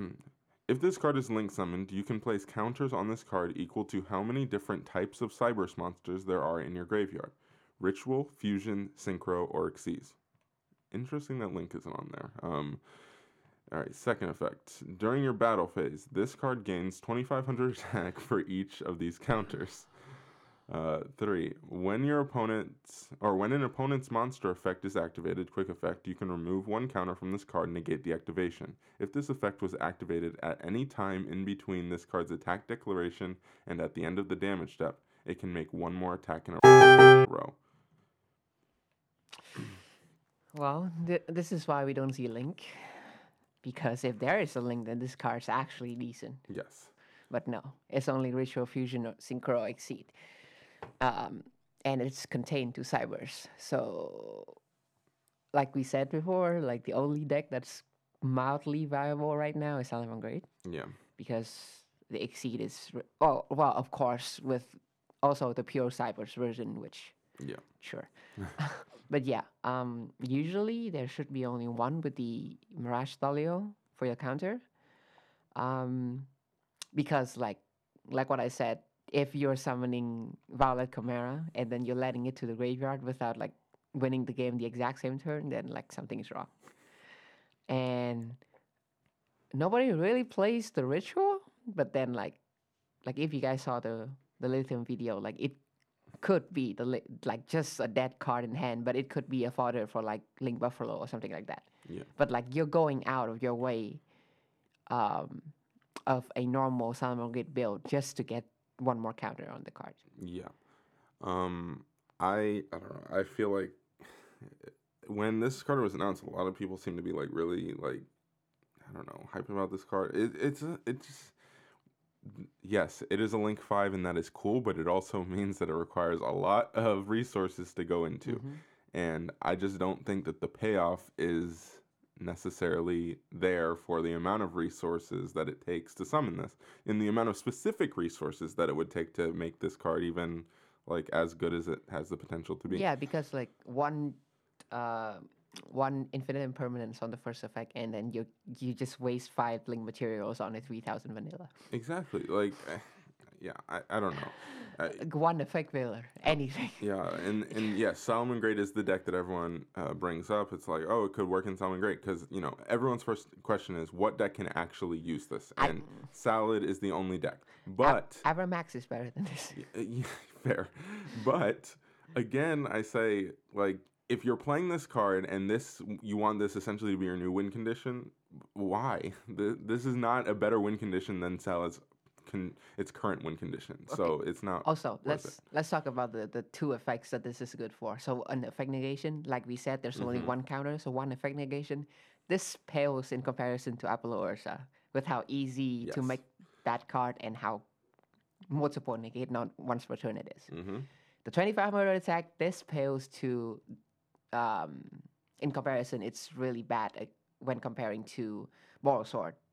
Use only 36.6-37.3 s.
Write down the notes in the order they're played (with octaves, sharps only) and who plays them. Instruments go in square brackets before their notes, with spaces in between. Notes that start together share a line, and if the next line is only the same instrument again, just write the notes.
[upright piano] C3 [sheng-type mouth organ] G#5
[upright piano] C3 [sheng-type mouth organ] G5
[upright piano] C3 [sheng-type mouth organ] G5